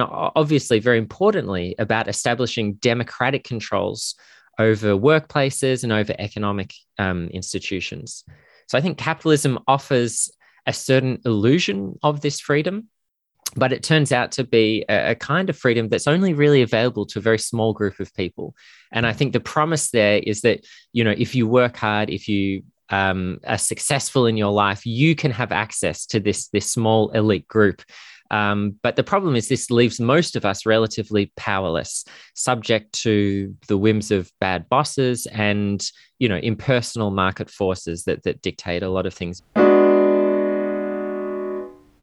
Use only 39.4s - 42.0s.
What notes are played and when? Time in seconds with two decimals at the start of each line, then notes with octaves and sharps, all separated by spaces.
39.56 G#3 B3 D4 F#4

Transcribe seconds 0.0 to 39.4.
obviously, very importantly, about establishing democratic controls over workplaces and over economic um, institutions. So I think capitalism offers a certain illusion of this freedom, but it turns out to be a, a, kind of freedom that's only really available to a very small group of people. And I think the promise there is that, you know, if you work hard, if you um, are successful in your life, you can have access to this, this small elite group um, but the problem is, this leaves most of us relatively powerless, subject to the whims of bad bosses and you know impersonal market forces that that dictate a lot of things